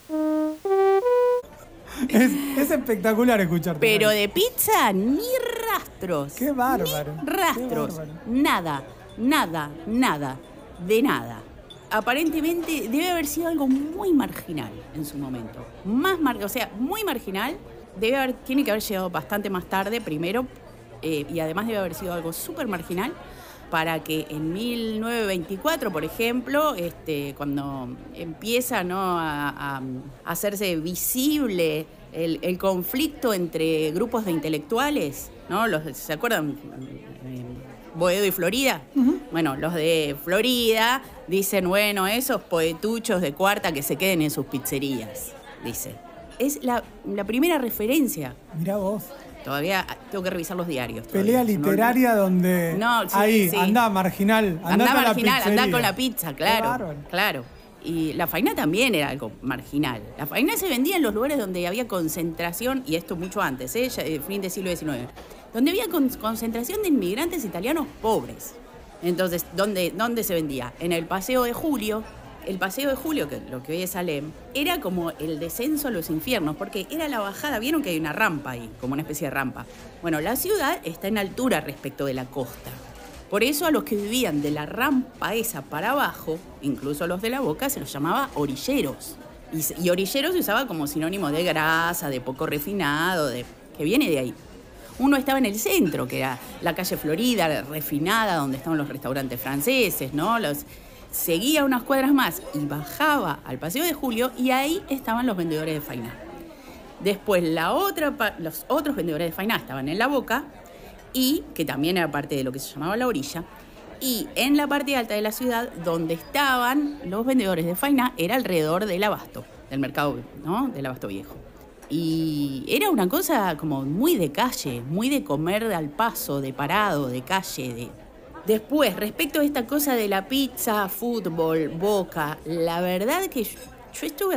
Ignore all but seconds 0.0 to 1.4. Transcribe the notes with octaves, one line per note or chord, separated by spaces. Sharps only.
D#4
G4
B4